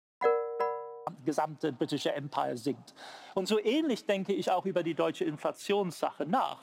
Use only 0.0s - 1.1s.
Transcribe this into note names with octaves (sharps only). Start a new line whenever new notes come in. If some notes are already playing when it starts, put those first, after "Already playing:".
A#4 D5 F#5 B5
A#4 D5 F#5 B5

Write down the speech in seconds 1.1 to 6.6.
gesamte britische Empire singt. Und so ähnlich denke denke ich auch über die deutsche Inflationssache nach.